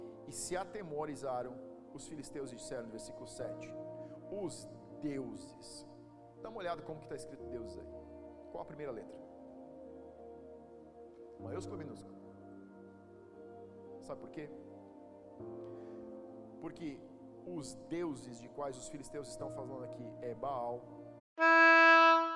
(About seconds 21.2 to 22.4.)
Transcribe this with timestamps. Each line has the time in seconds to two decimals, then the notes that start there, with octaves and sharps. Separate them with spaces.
21.40 E4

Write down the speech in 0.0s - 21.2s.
E se atemorizaram, os filisteus disseram no versículo 7: Os deuses. Dá uma olhada como que está escrito deuses aí. Qual a primeira letra? Maiúsculo ou minúsculo? Sabe por quê? Porque os deuses de quais os filisteus estão falando aqui é Baal,